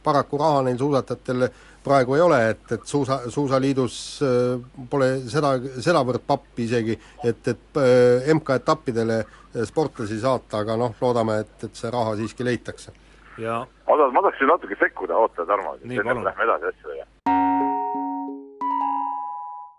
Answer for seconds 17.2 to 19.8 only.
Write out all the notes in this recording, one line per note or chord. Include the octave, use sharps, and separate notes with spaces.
C#4 F#5 A#5
G#4
C#4
G#4
C#4 B5
A#5
G#5 B5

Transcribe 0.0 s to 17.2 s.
paraku raha neil suusatajatel praegu ei ole, et, et suusa, Suusaliidus äh, pole seda, sedavõrd pappi isegi, et, et äh, MK-etappidele äh, sportlasi saata, aga noh, loodame, et, et see raha siiski leitakse. ja oota, ma tahaksin natuke sekkuda, oota Tarmo, enne kui lähme edasi asjadega.